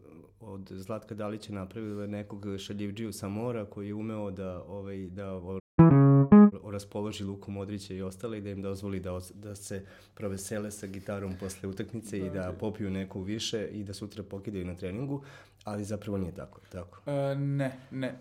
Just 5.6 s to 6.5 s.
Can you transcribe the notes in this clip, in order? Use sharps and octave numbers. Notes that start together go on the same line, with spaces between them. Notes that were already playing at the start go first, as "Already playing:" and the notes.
E3
C#3
G#3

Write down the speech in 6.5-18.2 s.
raspoloži Luku Modrića i ostale i da im dozvoli da, da se provesele sa gitarom posle utakmice da, i da popiju neku više i da sutra pokidaju na treningu, ali zapravo nije tako. tako. Uh, ne, ne.